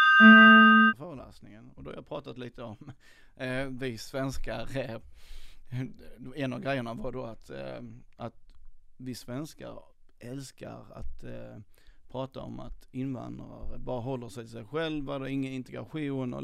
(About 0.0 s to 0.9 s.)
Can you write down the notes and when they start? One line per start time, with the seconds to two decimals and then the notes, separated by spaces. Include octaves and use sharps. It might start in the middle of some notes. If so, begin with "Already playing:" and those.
Already playing: D#6 G6 F7
0.20 A3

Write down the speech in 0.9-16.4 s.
föreläsningen och då har jag pratat lite om eh, vi svenskar. Eh, en av grejerna var då att, eh, att vi svenskar älskar att eh, prata om att invandrare bara håller sig till sig själva, det är ingen integration och